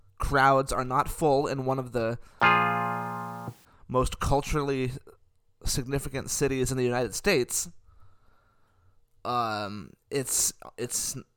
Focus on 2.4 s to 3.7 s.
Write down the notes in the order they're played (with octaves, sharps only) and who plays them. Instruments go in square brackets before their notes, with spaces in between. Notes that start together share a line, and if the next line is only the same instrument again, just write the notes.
[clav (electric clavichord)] A#2 F3 F4 G#4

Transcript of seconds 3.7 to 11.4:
most culturally significant cities in the United States. Um, it's it's